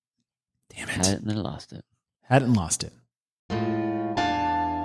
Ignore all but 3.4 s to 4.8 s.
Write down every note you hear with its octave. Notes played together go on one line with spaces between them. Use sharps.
A2 G#3 F4
E2 D4 F5 G#5 A5